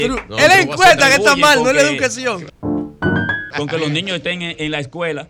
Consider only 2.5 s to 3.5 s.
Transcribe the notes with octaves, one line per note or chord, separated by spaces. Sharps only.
D2 D3 F3 A3
G#1 F#2 D3 F#3 A#3 F#6
G6
G#6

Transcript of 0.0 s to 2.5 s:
no, Es la encuesta que está mal, no es la educación.